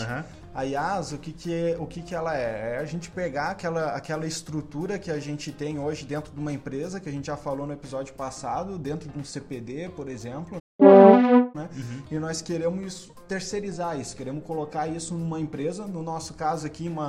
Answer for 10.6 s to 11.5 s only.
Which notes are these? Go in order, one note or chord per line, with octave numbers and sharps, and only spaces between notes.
G3 C#4
B3
A3
B3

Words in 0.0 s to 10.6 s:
Uhum. A IaaS, o que, que, é, o que, que ela é? É a gente pegar aquela, aquela estrutura que a gente tem hoje dentro de uma empresa, que a gente já falou no episódio passado, dentro de um CPD, por exemplo,